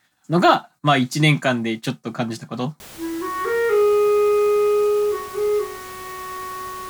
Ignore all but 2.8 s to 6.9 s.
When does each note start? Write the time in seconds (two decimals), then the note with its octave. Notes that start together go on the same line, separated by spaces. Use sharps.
2.97 E4
3.22 F#4
3.45 A#4
3.69 G#4
5.12 F#4
5.35 G#4
5.59 F#4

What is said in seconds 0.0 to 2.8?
のが、まあ一年間でちょっと感じたこと。